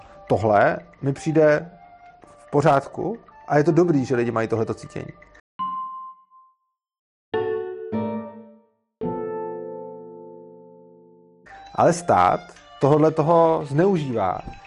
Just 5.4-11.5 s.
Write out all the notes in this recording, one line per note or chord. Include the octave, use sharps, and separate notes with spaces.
C6
F#4 A4
A3 A#4 D5
F3 B3 A4